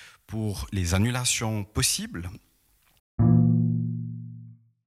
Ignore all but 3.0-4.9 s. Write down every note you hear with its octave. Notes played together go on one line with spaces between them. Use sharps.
A#2 E3